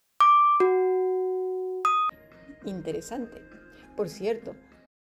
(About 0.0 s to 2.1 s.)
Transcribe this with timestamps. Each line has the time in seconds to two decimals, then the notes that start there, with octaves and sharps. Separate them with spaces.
0.20 D6
0.60 F#4
1.85 D#6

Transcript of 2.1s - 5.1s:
Interesante. Por cierto,